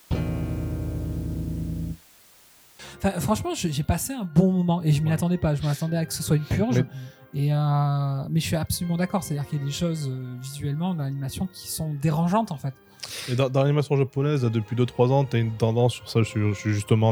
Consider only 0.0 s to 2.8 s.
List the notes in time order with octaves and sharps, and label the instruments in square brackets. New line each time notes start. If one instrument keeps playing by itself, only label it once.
[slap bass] A1 E2 B2 D#3